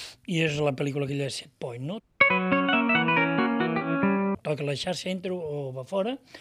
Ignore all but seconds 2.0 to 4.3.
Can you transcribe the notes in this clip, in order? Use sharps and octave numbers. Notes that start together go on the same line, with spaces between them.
C#5
F#3 B4
C#4 C#5
F#5
A#3 E5
E5
E3 F#5
B4
C#4 A#4
A#3 F#4
E3 F#4
G4
C#4
G3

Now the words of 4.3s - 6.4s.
Toca la xarxa, entra o va fora,